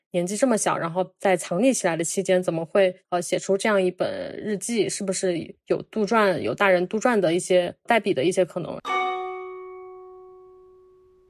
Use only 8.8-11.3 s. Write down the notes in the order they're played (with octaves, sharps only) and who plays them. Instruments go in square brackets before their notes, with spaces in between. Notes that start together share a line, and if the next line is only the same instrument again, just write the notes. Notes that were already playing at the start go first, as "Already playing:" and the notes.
[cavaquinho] F#4 A4 D6 D#6